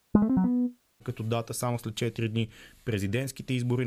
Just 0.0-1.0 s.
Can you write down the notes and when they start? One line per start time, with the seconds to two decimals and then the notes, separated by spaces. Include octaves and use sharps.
0.15 G#3
0.22 A3
0.29 C4
0.37 F#3
0.44 B3